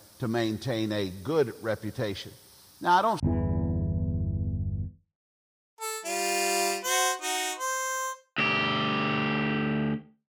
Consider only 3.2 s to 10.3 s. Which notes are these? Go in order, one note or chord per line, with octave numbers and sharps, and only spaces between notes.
G1 E2 E3
A4
G3 F4
F#4 C5
D#4 F#4
C5
D2 G4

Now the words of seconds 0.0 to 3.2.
to maintain a good reputation. Now, I don't